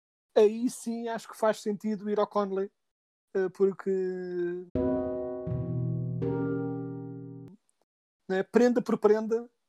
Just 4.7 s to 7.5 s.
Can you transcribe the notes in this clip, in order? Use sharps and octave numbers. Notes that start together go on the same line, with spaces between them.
C4 F#4 B4 D#5
B2 E3
C#4 G4 A#4